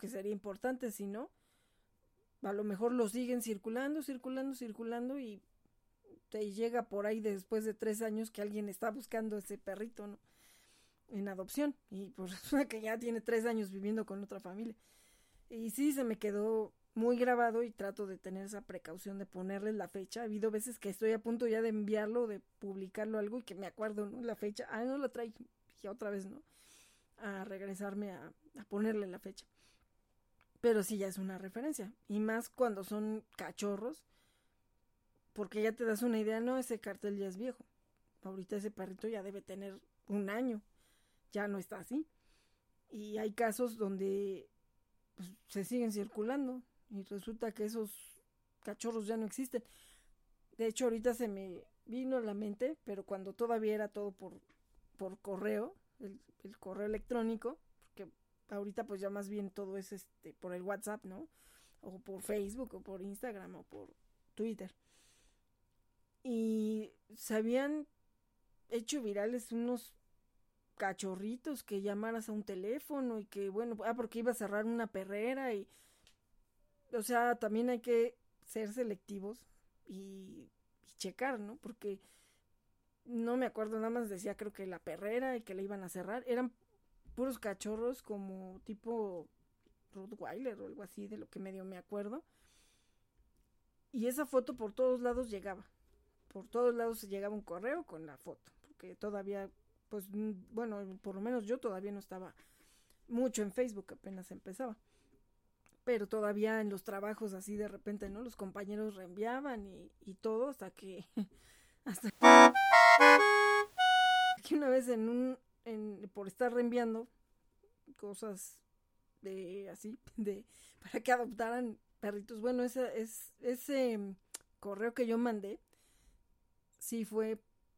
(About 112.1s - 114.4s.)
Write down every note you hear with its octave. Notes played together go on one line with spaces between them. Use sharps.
B3 C#4 E4 A#5 C#6 D6
G5
E5 F5 A#5 C6 C#6
D4 B4 G#5 C6 C#6
G#4 C#6
F#5